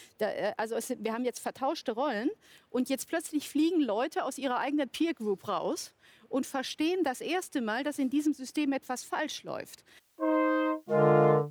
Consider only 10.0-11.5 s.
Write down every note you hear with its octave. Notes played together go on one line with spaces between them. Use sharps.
D#4 C5
D3 G#3 F4 A#4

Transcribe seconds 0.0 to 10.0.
da, äh, also es, wir haben jetzt vertauschte Rollen und jetzt plötzlich fliegen Leute aus ihrer eigenen Peer Group raus und verstehen das erste Mal, dass in diesem System etwas falsch läuft.